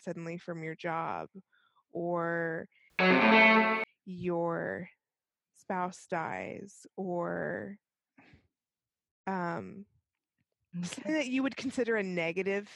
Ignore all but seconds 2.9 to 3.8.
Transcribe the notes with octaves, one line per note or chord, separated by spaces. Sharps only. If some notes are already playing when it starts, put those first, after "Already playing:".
F#3
C3
A2
A3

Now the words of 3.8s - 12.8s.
your spouse dies or um, something that you would consider a negative